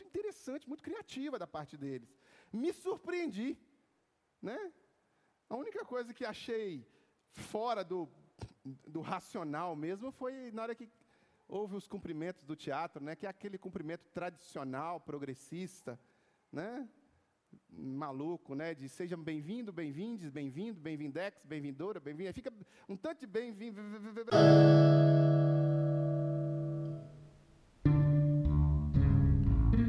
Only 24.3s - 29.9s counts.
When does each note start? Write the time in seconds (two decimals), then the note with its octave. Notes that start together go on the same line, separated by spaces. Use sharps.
24.32 D3 E3 G#3 A3 G#4
27.85 D3 D4
28.45 D2
28.94 D1 C#2 G2 C#3
29.46 A1
29.73 A3 A#3